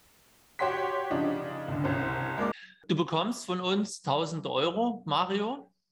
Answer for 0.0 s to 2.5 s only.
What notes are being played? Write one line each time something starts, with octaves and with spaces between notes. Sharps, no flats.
F#4 G4 C#5 F#5 C6 B6
C#3 F3 D4 D#4
C#2 D3
C2 C#4 C5
G#3 A#3 D5 D6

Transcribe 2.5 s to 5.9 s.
Du bekommst von uns 1000 Euro, Mario.